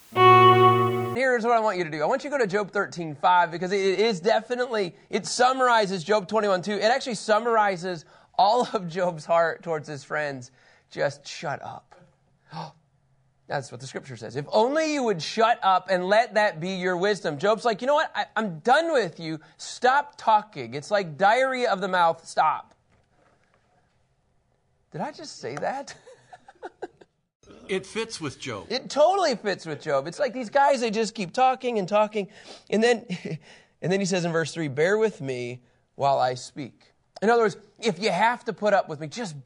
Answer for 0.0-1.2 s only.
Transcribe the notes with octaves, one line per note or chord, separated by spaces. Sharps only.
A#2 F#4